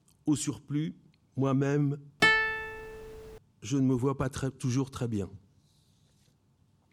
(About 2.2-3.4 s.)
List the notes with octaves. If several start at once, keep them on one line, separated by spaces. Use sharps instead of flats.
A4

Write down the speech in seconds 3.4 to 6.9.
je ne me vois pas toujours très bien.